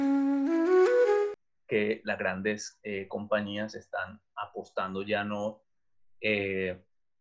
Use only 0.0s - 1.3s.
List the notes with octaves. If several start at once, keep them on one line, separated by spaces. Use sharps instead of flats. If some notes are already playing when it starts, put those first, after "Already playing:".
Already playing: C#4
E4
F#4
B4
G#4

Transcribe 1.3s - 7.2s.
que las grandes eh, compañías están apostando ya no, eh,